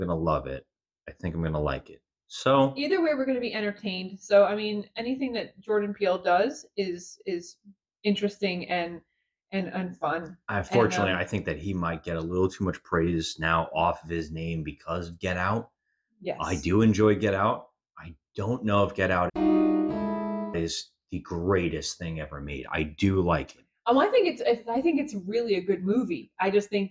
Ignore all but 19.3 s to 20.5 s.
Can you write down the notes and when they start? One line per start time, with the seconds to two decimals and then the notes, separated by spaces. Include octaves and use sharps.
19.36 G3 D4 D#4 F4 F#4
19.89 G#3 E4 A4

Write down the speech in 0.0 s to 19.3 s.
gonna love it. I think I'm gonna like it. So either way we're going to be entertained so i mean anything that jordan peele does is is interesting and and and fun unfortunately, um, I think that he might get a little too much praise now off of his name because of Get Out. yes I do enjoy Get Out. I don't know if Get Out